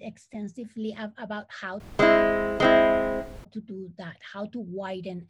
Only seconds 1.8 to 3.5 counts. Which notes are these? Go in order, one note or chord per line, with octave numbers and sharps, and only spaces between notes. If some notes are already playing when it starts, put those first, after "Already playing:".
G#3 C4 E4
G#3 C4 E4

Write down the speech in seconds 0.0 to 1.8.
extensively about how